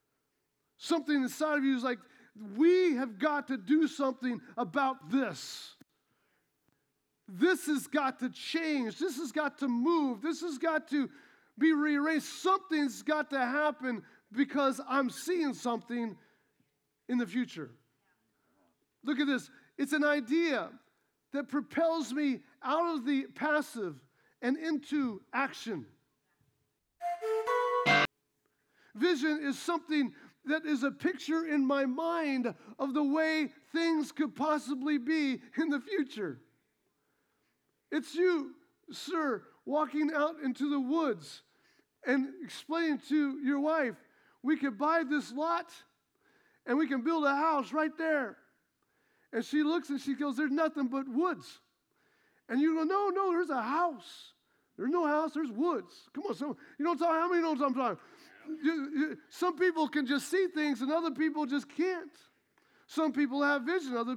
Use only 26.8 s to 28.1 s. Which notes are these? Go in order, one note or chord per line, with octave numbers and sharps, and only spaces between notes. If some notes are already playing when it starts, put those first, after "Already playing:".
F5
A4
B4 C#6
D3 G3 F5 F#5 G6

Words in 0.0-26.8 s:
Something inside of you is like, we have got to do something about this. This has got to change. This has got to move. This has got to be rearranged. Something's got to happen because I'm seeing something in the future. Look at this. It's an idea that propels me out of the passive and into action.